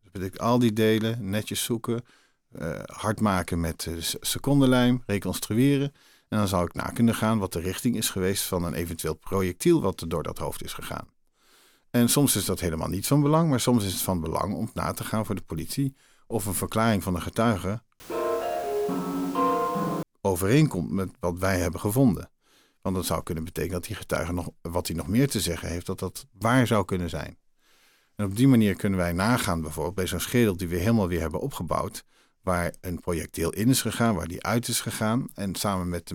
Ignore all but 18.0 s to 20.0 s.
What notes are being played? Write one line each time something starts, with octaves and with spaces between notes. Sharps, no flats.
F4 A4 A#4 C5 D#5 E5
C#5 D#5 F5
G#4 C#5
F3 F#3 C4 C#4
D#4 A#4 B4 F5 A#5 C6
D3 E3 F#3 G#3